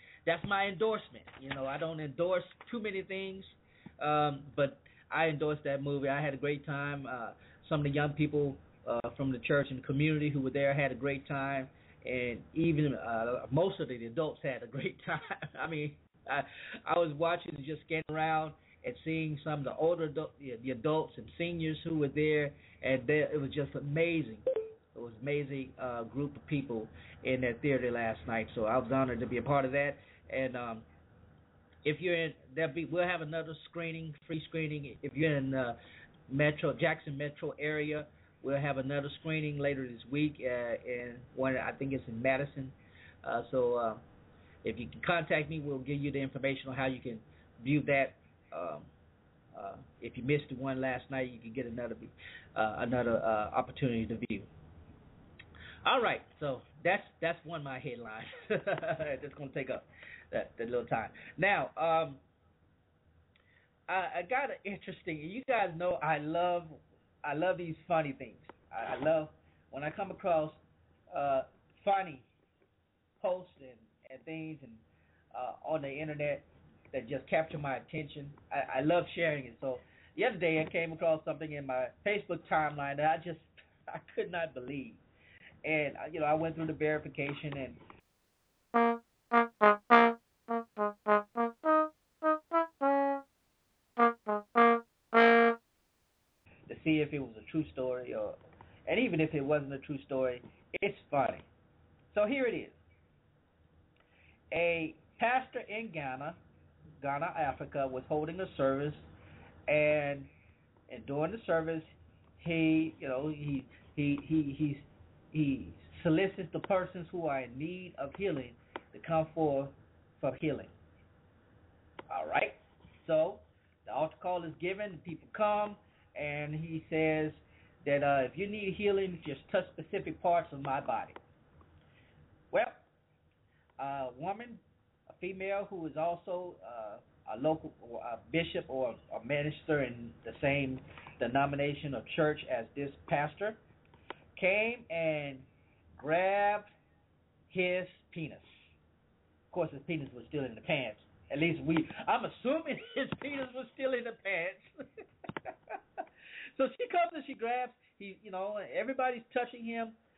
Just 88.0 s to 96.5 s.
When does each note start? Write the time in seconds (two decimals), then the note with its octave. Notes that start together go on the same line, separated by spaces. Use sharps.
88.74 A#3
89.33 A#3
89.61 G#3
89.91 A#3
90.49 A#3
90.78 G#3
91.07 G#3
91.37 A#3
91.65 D#4
92.23 D#4
92.53 E4
92.82 C#4
93.98 A#3
94.27 G#3
94.56 A#3
95.14 A#3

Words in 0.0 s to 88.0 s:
that's my endorsement. You know, I don't endorse too many things, um, but I endorsed that movie. I had a great time. Uh, some of the young people uh, from the church and the community who were there had a great time and even uh, most of the adults had a great time. I mean, I, I was watching and just getting around and seeing some of the older adult, the adults and seniors who were there, and they, it was just amazing. It was amazing uh, group of people in that theater last night. So I was honored to be a part of that. And um, if you're in, there be we'll have another screening, free screening. If you're in uh, Metro Jackson Metro area, We'll have another screening later this week, uh, and one I think it's in Madison. Uh, so uh, if you can contact me, we'll give you the information on how you can view that. Um, uh, if you missed the one last night, you can get another uh, another uh, opportunity to view. All right, so that's that's one of my headlines. Just gonna take up that, that little time. Now, um, I, I got an interesting. You guys know I love I love these funny things. I, I love when I come across uh, funny posts and, and things and uh, on the internet that just capture my attention. I, I love sharing it. So the other day I came across something in my Facebook timeline that I just I could not believe. And uh, you know I went through the verification and